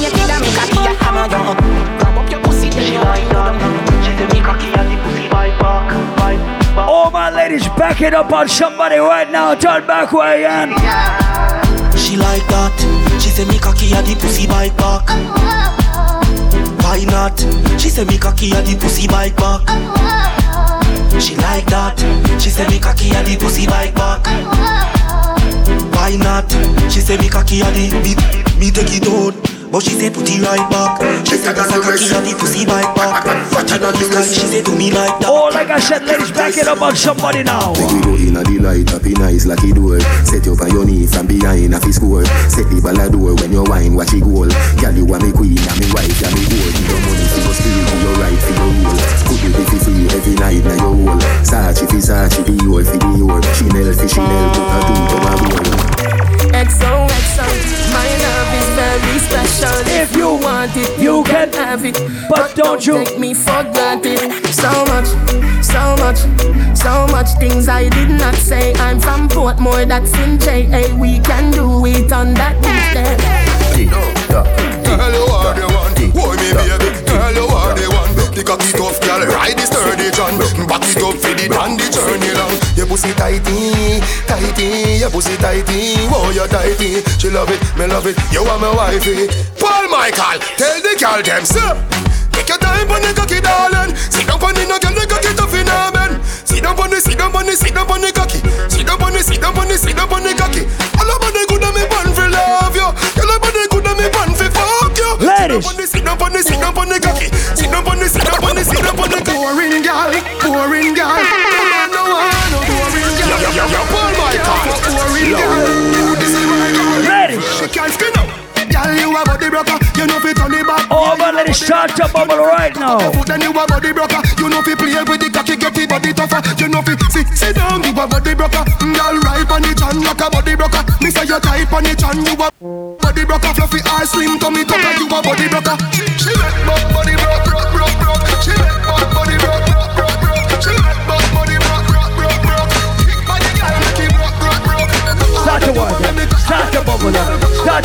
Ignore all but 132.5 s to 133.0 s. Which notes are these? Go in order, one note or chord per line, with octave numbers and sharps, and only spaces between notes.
F3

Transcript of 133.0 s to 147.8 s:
body broker. Fluffy eyes, slim tummy tucker. You a body broker. She make body start